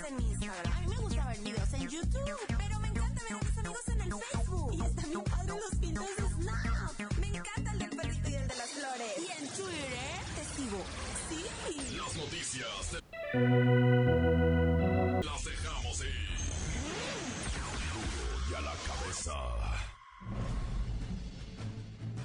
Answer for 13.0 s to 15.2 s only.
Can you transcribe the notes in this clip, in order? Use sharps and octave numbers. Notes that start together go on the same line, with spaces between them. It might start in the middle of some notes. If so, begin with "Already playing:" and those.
E5
D5
B2 B3 B4
E2 E3 B3
F#2 F#3 B3 E5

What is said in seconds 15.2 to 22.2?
las dejamos ir. Y a la cabeza.